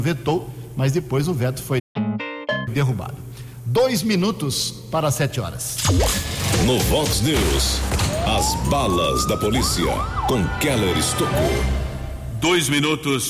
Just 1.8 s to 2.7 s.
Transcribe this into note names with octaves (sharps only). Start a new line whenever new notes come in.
A2 G#3 A3
D4 A#4 C5
C2 D#5 C6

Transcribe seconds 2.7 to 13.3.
derrubado. Dois minutos para sete horas. No Vox News, as balas da polícia com Keller Estocou. Dois minutos